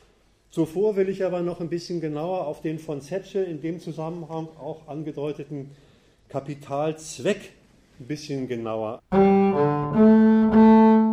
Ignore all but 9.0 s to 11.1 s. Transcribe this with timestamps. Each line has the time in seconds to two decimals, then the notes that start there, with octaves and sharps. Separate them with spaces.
9.12 G3
9.54 D3
9.94 A3
10.51 A3